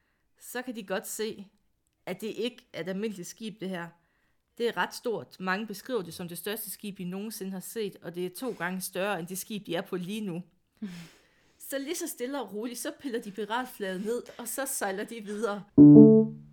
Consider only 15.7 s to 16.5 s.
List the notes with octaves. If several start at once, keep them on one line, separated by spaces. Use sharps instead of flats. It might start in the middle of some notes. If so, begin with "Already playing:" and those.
D3
A3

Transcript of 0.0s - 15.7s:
så kan de godt se, at det ikke er et almindeligt skib, det her. Det er ret stort. Mange beskriver det som det største skib, de nogensinde har set, og det er to gange større end det skib, de er på lige nu. Så lige så stille og roligt, så piller de piratflaget ned, og så sejler de videre.